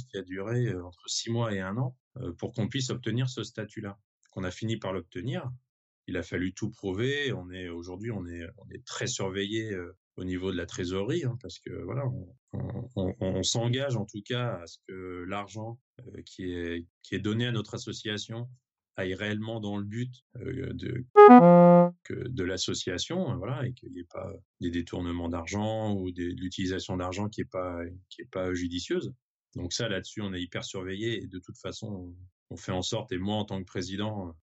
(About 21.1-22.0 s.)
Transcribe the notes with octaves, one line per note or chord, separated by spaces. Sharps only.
G#4
B3
F3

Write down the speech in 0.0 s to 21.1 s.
qui a duré entre six mois et un an euh, pour qu'on puisse obtenir ce statut-là. Qu'on a fini par l'obtenir, il a fallu tout prouver. On est aujourd'hui, on est, on est très surveillé euh, au niveau de la trésorerie, hein, parce que voilà, on, on, on s'engage en tout cas à ce que l'argent euh, qui est qui est donné à notre association aille réellement dans le but euh, de,